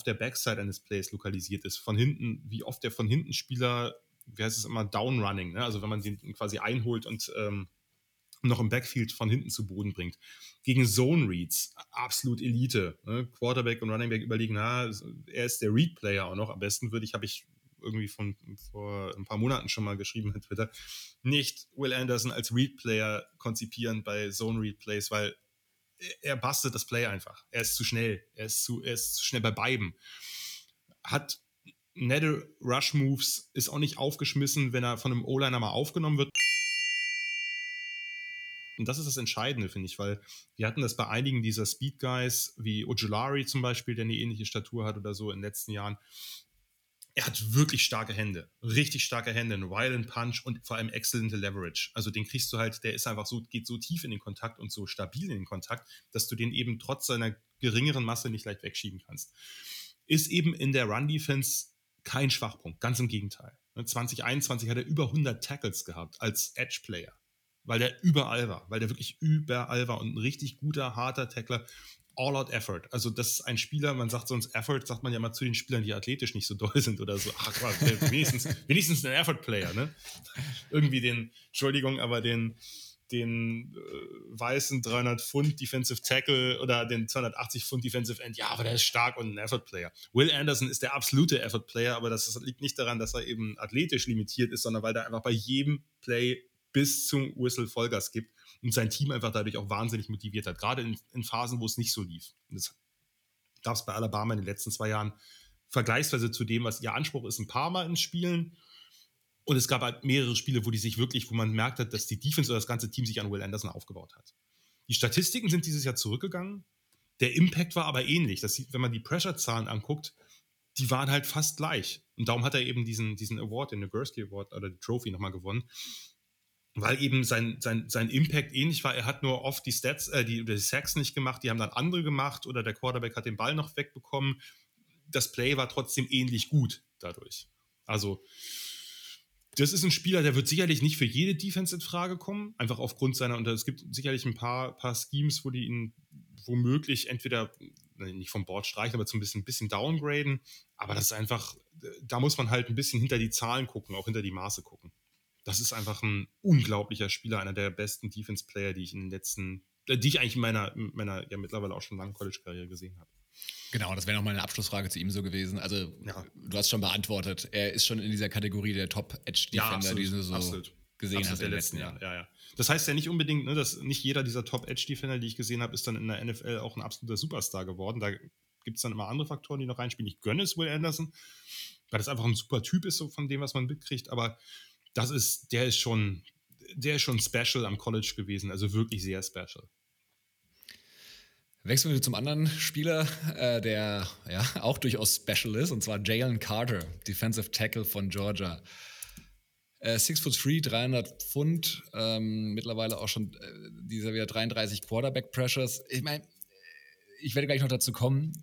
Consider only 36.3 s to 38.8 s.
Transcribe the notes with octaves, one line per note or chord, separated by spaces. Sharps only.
B6 D7 F7